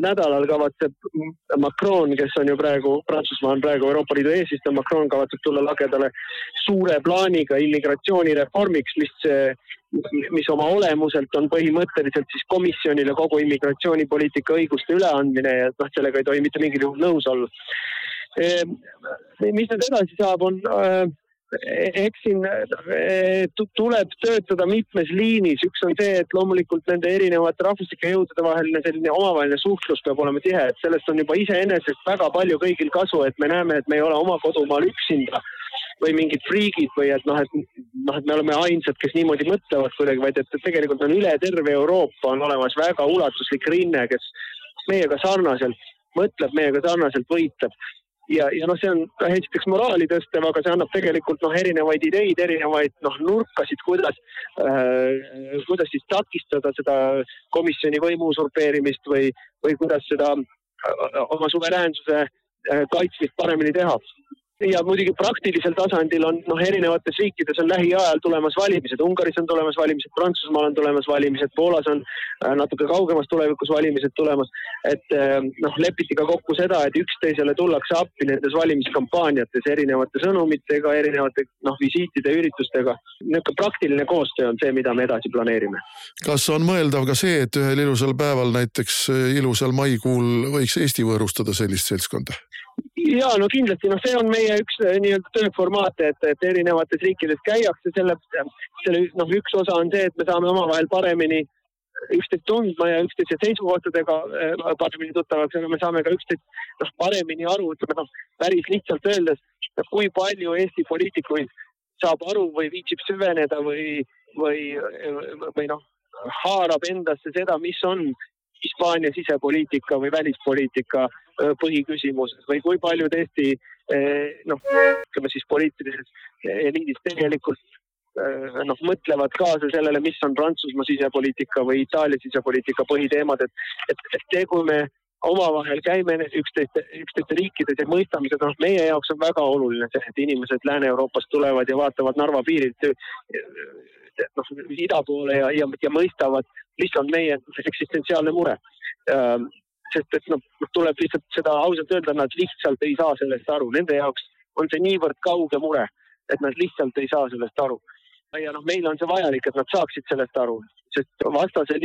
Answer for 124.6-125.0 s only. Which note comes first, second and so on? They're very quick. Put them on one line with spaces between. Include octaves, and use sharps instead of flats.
C#5 C#4 A#4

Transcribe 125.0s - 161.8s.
ütleme siis poliitilises eliidis tegelikult noh, mõtlevad kaasa sellele, mis on Prantsusmaa sisepoliitika või Itaalia sisepoliitika põhiteemad, et, et, et see, kui me omavahel käime üksteist, üksteiste riikides ja mõistame seda, noh, meie jaoks on väga oluline see, et inimesed Lääne-Euroopast tulevad ja vaatavad Narva piirilt noh, ida poole ja, ja, ja mõistavad, mis on meie eksistentsiaalne mure sest et noh, tuleb lihtsalt seda ausalt öelda, nad lihtsalt ei saa sellest aru, nende jaoks on see niivõrd kauge mure, et nad lihtsalt ei saa sellest aru. ja noh, meil on see vajalik, et nad saaksid sellest aru, sest vastasel